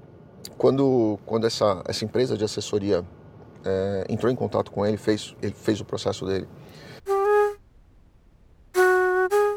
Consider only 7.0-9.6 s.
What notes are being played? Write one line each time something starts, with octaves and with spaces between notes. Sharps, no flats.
G4
G#4
F#4
G#4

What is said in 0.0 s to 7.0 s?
quando, quando essa, essa empresa de assessoria é, entrou em contato com ele, fez, ele fez o processo dele,